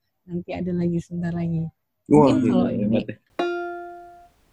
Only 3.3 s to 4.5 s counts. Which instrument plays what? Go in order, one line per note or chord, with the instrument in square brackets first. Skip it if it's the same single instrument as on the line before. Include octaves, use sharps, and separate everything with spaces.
[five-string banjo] F4